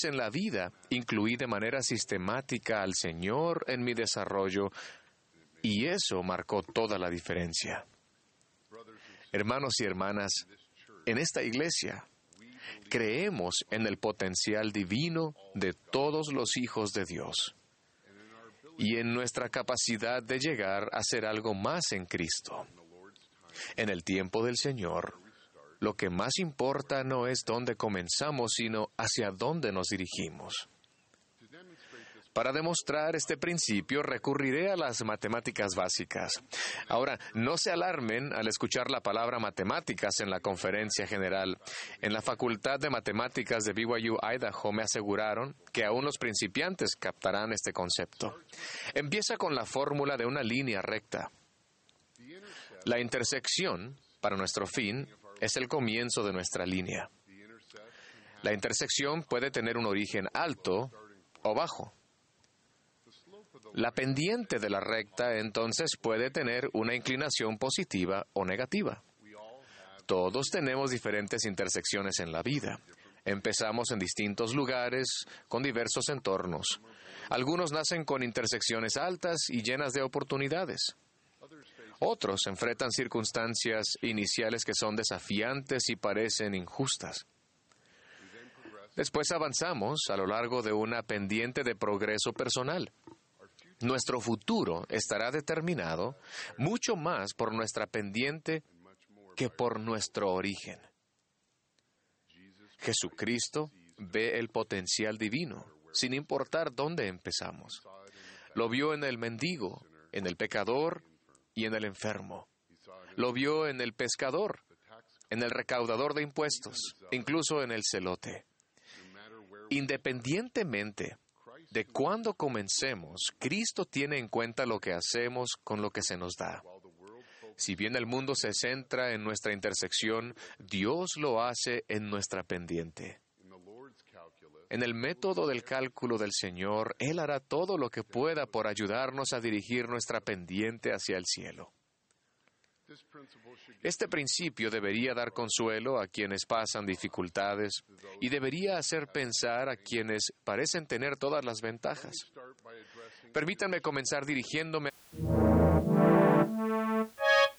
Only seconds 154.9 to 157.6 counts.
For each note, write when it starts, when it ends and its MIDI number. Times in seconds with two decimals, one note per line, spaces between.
155.15 155.78 40
155.15 155.78 45
155.15 155.78 51
155.80 156.42 50
155.80 156.42 52
155.80 156.42 55
155.80 156.42 57
156.43 157.01 57
157.20 157.44 73
157.20 157.44 75
157.20 157.44 80